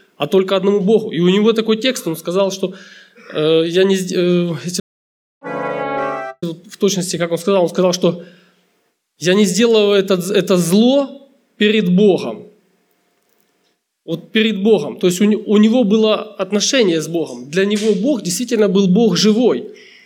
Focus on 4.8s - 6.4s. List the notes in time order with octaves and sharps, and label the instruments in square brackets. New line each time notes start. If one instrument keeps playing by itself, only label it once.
[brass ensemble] D2 C#4 [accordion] F3 B4
[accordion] G4 E5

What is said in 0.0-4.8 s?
а только одному Богу. И у него такой текст, он сказал, что Э, я не, э,